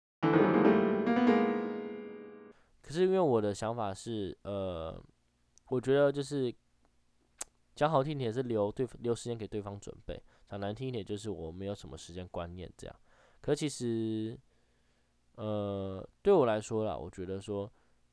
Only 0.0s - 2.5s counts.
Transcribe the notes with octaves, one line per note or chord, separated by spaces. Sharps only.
D3 E3
D#3 F3
G3
E3 F#3
G#3 A#3
G3 A3
A#3
B3
G#3 A#3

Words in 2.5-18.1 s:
可是因为我的想法是，呃。我觉得就是讲好听点是留对留时间给对方准备，讲难听一点就是我没有什么时间观念这样。可其实，呃，对我来说啦，我觉得说，